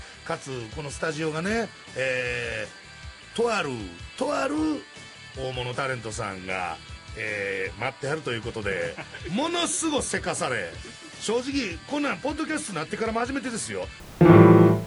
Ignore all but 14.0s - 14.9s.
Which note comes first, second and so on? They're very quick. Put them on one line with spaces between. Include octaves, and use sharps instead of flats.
F3 E3 A2 G3